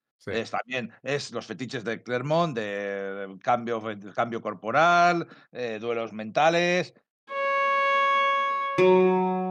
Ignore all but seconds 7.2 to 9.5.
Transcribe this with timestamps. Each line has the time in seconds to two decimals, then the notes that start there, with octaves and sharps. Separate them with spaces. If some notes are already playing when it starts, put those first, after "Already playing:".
7.31 C#5
8.78 F#3